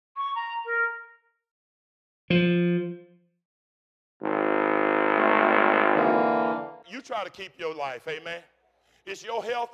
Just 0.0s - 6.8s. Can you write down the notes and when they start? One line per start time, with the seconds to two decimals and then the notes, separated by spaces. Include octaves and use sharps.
0.17 C#6
0.35 A#5
0.65 A#4
2.30 F3
4.22 G#1
5.15 A3
5.95 D3 E3 A#3